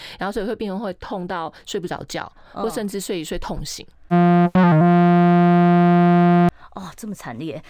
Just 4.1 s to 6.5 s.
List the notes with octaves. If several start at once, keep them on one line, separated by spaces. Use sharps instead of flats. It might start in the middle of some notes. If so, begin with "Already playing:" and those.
Already playing: F3
F#3
F3
D#3
F3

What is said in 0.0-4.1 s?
然后所以会病人会痛到睡不着觉，或甚至睡一睡痛醒。